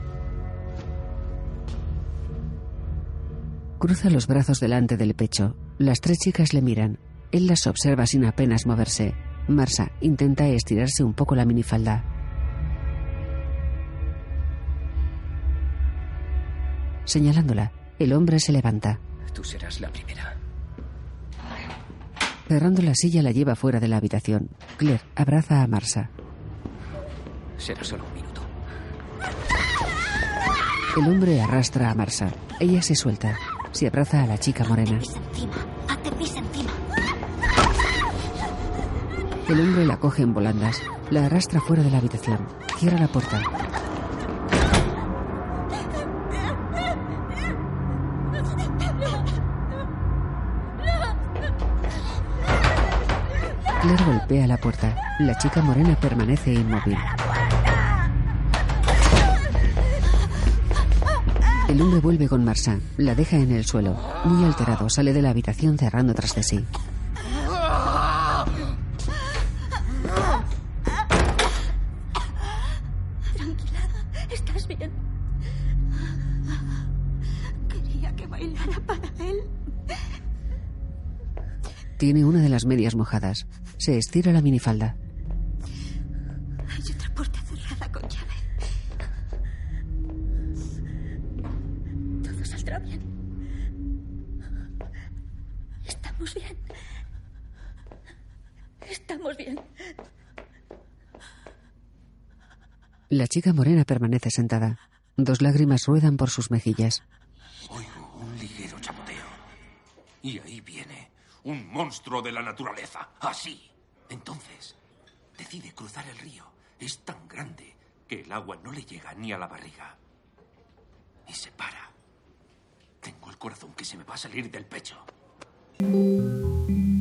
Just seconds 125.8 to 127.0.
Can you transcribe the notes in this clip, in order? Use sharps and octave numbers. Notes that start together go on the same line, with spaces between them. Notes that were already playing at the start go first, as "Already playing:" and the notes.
Already playing: G3 G4 C5
G4
B2
E2
G3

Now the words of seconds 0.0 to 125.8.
Cruza los brazos delante del pecho. Las tres chicas le miran. Él las observa sin apenas moverse. Marsa intenta estirarse un poco la minifalda. Señalándola, el hombre se levanta. Tú serás la primera. Cerrando la silla la lleva fuera de la habitación. Claire abraza a Marsa. Será solo un minuto. El hombre arrastra a Marsa. Ella se suelta. Se abraza a la chica morena. Encima. El hombre la coge en volandas. La arrastra fuera de la habitación. Cierra la puerta. Claire golpea la puerta. La chica morena permanece inmóvil. El hombre vuelve con Marsa. La deja en el suelo. Muy alterado, sale de la habitación cerrando tras de sí. Tiene una de las medias mojadas. Se estira la minifalda. Hay otra puerta cerrada con llave. Todo saldrá bien. Estamos bien. Estamos bien. La chica morena permanece sentada. Dos lágrimas ruedan por sus mejillas. Oigo un ligero chapoteo. Y ahí viene un monstruo de la naturaleza. Así. Entonces, decide cruzar el río. Es tan grande que el agua no le llega ni a la barriga. Y se para. Tengo el corazón que se me va a salir del pecho.